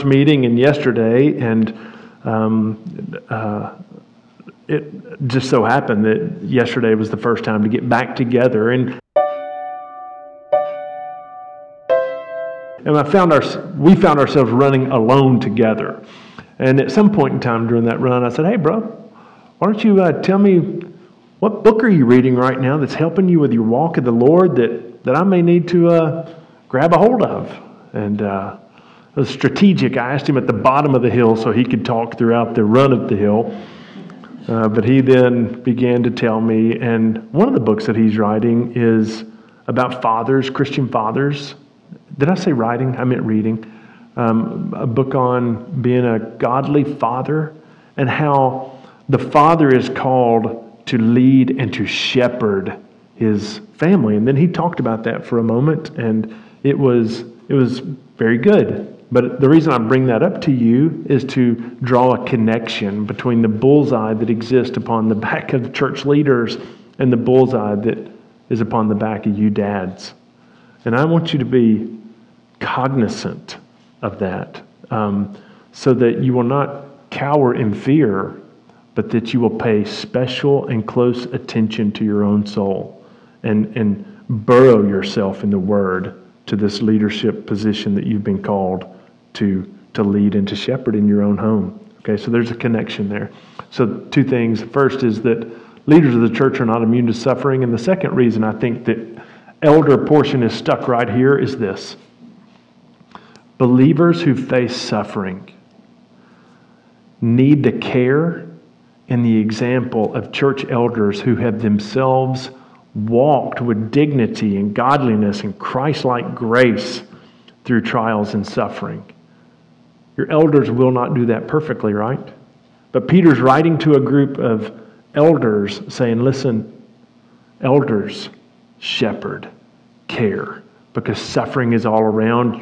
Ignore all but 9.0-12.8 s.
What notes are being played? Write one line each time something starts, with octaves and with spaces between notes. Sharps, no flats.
D5 F#5
D5 F#5
C5 E5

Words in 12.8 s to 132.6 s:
and I found our, we found ourselves running alone together. And at some point in time during that run, I said, "Hey, bro, why don't you uh, tell me what book are you reading right now that's helping you with your walk of the Lord that that I may need to uh, grab a hold of?" And uh, it was strategic. I asked him at the bottom of the hill so he could talk throughout the run of the hill. Uh, but he then began to tell me, and one of the books that he's writing is about fathers, Christian fathers. Did I say writing? I meant reading. Um, a book on being a godly father and how the father is called to lead and to shepherd his family. And then he talked about that for a moment, and it was it was very good. But the reason I bring that up to you is to draw a connection between the bullseye that exists upon the back of church leaders and the bullseye that is upon the back of you dads. And I want you to be cognizant of that um, so that you will not cower in fear, but that you will pay special and close attention to your own soul and, and burrow yourself in the Word to this leadership position that you've been called to, to lead and to shepherd in your own home. Okay, so there's a connection there. So, two things. First is that leaders of the church are not immune to suffering. And the second reason I think that elder portion is stuck right here is this believers who face suffering need the care and the example of church elders who have themselves walked with dignity and godliness and Christ like grace through trials and suffering. Your elders will not do that perfectly, right? But Peter's writing to a group of elders saying, listen, elders, shepherd, care, because suffering is all around.